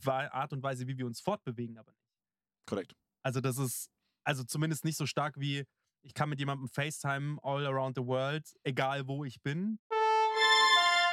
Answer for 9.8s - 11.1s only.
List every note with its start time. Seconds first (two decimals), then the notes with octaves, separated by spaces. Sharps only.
9.92 A4
10.36 A4 C6 A6
10.77 F5